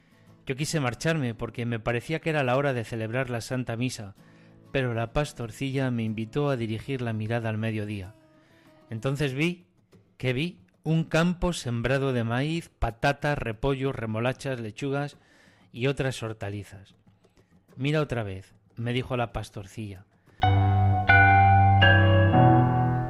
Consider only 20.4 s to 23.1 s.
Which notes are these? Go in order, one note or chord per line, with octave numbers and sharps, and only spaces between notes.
G2 F#5
G2 F5 G5 F#6
E3 C#5 G6 G#6 F7
E2 B2